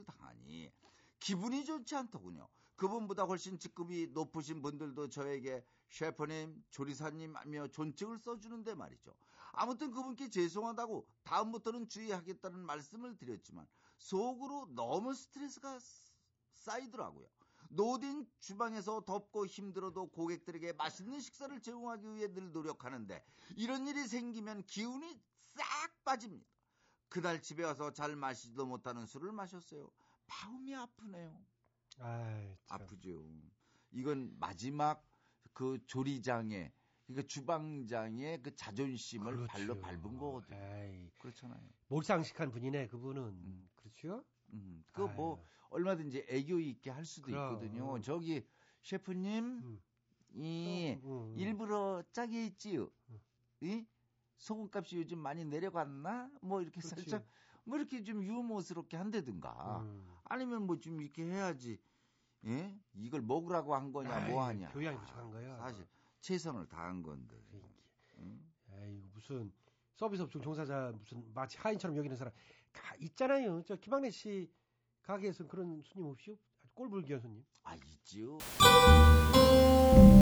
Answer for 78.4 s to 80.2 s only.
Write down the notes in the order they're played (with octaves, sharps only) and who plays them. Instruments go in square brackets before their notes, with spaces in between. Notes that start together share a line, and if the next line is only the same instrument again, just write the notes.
[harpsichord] B4 G5 D6
[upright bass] D#2
[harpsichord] C4
[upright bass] E1 G3